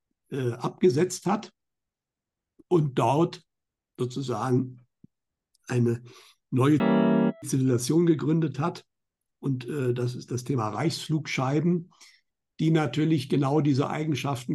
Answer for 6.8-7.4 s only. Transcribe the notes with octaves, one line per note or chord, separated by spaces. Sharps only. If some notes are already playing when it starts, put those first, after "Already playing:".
Already playing: E3 G3 A#3 C#4 E5